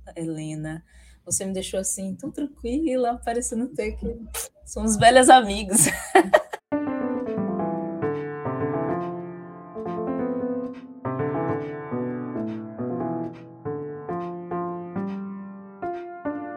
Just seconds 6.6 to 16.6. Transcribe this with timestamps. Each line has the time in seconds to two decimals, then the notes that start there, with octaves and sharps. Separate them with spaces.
6.72 D4
6.87 C4
7.01 B3
7.15 B3
7.26 A3
7.37 G3
7.48 F3
7.59 E3
8.02 D3
8.45 C3
8.60 D3
8.74 E3
8.89 F3
9.75 A3
9.86 F3
9.97 A3
10.07 C4
10.19 B3
10.40 B3
11.05 C3
11.19 D3
11.34 E3
11.49 D3
11.91 B2
12.35 A2
12.79 B2
12.90 F3
13.00 E3
13.65 D3
14.09 F3
14.51 F3
14.96 G3
15.82 F4
16.25 D4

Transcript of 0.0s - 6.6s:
Helena. Você me deixou assim, tão tranquila, parecendo ter que. Somos velhas amigas.